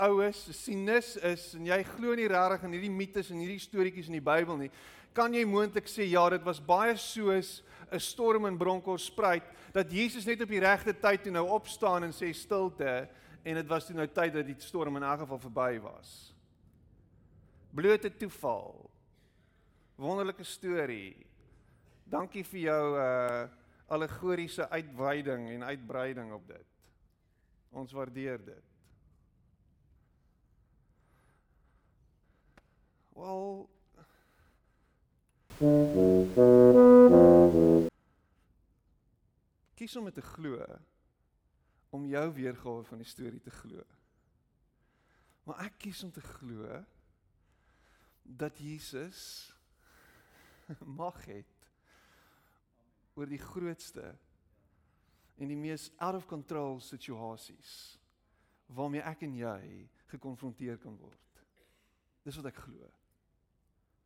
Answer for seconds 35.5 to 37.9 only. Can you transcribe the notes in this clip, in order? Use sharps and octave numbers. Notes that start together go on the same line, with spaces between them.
D3
F#2
B2
B3
F2
E2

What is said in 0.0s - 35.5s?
ou is, 'n sinus is en jy glo nie regtig in hierdie mites en hierdie storieetjies in die Bybel nie, kan jy moontlik sê ja, dit was baie soos 'n storm in Bronkhorstspruit dat Jesus net op die regte tyd toe nou opstaan en sê stilte en dit was toe nou tyd dat die storm in elk geval verby was. Blote toeval. Wonderlike storie. Dankie vir jou uh allegoriese uitweiding en uitbreiding op dit. Ons waardeer dit. Wel